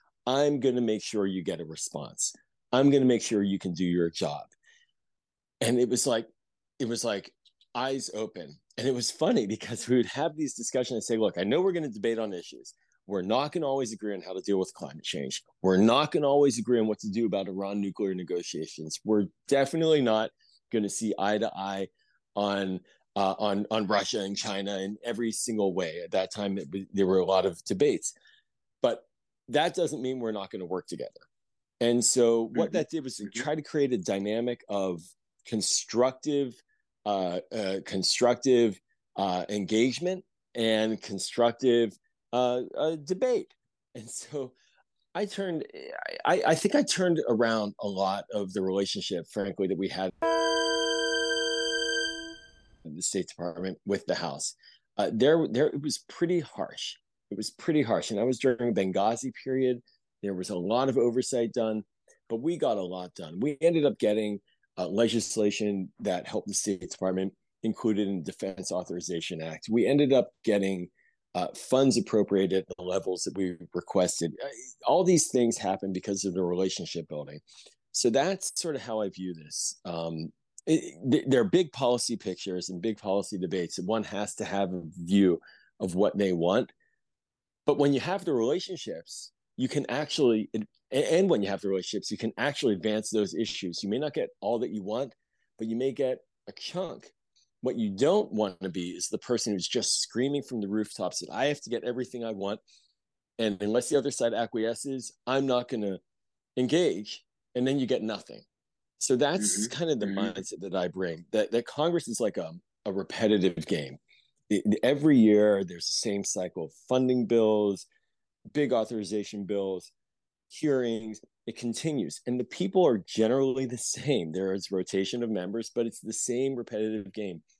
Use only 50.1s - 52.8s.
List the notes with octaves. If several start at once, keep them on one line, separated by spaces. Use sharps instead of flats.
E4 A#4 G6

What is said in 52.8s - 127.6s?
at the State Department with the House. Uh, there, there, it was pretty harsh. It was pretty harsh. And that was during the Benghazi period. There was a lot of oversight done, but we got a lot done. We ended up getting legislation that helped the State Department included in the Defense Authorization Act. We ended up getting uh, funds appropriated at the levels that we requested. Uh, all these things happen because of the relationship building. So that's sort of how I view this. Um, it, there are big policy pictures and big policy debates, one has to have a view of what they want. But when you have the relationships, you can actually, and when you have the relationships, you can actually advance those issues. You may not get all that you want, but you may get a chunk what you don't want to be is the person who's just screaming from the rooftops that I have to get everything I want. And unless the other side acquiesces, I'm not going to engage. And then you get nothing. So that's mm-hmm. kind of the mm-hmm. mindset that I bring that, that Congress is like a, a repetitive game. It, every year, there's the same cycle of funding bills, big authorization bills, hearings. It continues. And the people are generally the same. There is rotation of members, but it's the same repetitive game.